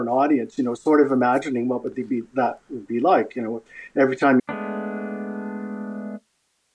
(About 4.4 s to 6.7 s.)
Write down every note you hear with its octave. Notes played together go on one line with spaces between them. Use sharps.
G#3 A3 B3 D4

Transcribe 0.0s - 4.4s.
an audience, you know, sort of imagining what would be that would be like. You know, every time